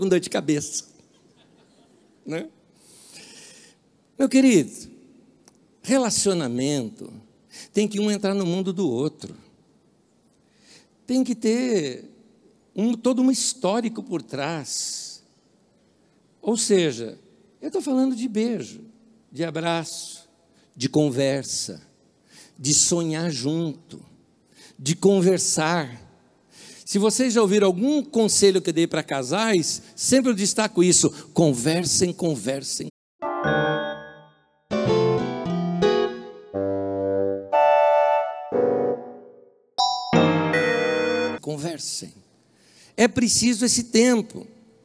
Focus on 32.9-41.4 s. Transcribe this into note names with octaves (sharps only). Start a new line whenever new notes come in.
D4 F4 G4 G#4 E5
D2 D#3 A3 C5 F#6 G#6
G6
A3 C4 F#4 G4 D5
C3 F#3 A3 F4 F#4 A4
B3 E4 G4
F3 G4
A#3 E4 F#4 G#4 B4
G2
D5 E5 F#5 A5
G2 A#2 C#3 B3
F#5 G5 B5
G2 D#3 E3 A#3 C5
B4 A#6 B6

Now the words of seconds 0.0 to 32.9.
ah, com dor de cabeça. Né? Meu querido, relacionamento tem que um entrar no mundo do outro tem que ter um, todo um histórico por trás. Ou seja, eu estou falando de beijo, de abraço, de conversa, de sonhar junto, de conversar. Se vocês já ouviram algum conselho que eu dei para casais, sempre eu destaco isso: conversem, conversem,